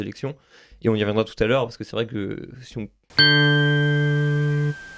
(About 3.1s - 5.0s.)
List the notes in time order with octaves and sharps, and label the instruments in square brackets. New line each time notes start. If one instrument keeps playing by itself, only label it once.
[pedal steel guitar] D3 [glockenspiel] G6 G7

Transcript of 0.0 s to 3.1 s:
élections. Et on y reviendra tout à l'heure parce que c'est vrai que si on,